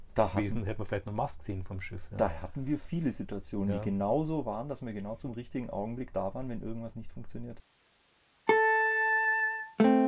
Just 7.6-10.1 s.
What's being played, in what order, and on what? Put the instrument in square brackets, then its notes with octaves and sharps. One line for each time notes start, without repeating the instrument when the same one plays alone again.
[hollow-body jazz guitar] A4 [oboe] A5
[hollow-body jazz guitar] A3 C4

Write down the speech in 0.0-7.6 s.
Da gewesen, hatten, hätte man vielleicht noch Mast gesehen vom Schiff. Ja. da hatten wir viele Situationen, Ja. die genauso waren, dass wir genau zum richtigen Augenblick da waren, wenn irgendwas nicht funktioniert